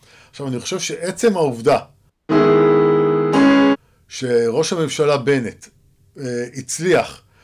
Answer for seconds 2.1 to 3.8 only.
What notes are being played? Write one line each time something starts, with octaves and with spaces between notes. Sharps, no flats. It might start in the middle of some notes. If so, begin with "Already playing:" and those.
D#3 G#3 B3 E4 G#4
G#3 C#4 G#4 B4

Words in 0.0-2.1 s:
עכשיו, אני חושב שעצם העובדה